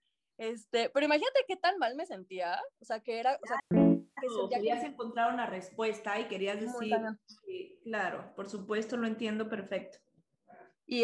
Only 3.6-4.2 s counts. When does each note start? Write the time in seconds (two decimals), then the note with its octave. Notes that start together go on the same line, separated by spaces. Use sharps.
3.71 F3
3.74 A3
3.76 C#4
3.79 E4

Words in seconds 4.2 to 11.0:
que querías encontrar una respuesta y querías decir, claro, por supuesto, lo entiendo perfecto. Y